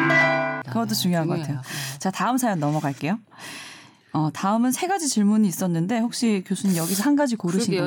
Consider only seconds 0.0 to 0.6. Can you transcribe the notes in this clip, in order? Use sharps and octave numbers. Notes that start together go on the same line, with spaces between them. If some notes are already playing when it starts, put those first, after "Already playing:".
Already playing: D3 C4 E4
E5
G5